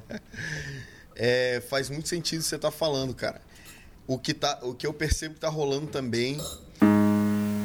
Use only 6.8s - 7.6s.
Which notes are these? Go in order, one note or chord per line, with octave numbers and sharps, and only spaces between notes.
G#2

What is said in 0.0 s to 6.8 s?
É, faz muito sentido o que você tá falando, cara. O que, tá, o que eu percebo que tá rolando também,